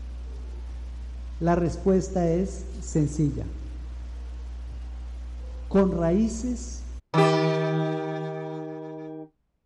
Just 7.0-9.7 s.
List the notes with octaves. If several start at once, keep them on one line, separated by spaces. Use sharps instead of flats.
D#3 G4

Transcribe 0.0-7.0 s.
La respuesta es sencilla. Con raíces